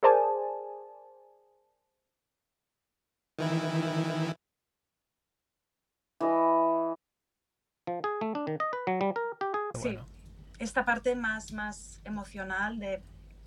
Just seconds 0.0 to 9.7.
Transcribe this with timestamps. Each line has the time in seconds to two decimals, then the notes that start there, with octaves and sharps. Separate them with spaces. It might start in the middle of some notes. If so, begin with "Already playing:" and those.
0.03 G#4 A#4 C5 D5 G#5 A5
3.39 D#3 E3 E4
6.21 E3 D#5
7.87 F3
8.04 G#4
8.21 A3
8.35 D4
8.47 D#3
8.60 D#5
8.73 B4
8.87 F#3
9.01 G3
9.16 A#4
9.41 G4
9.54 G#4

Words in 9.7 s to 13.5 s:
Sí. Esta parte más, más emocional de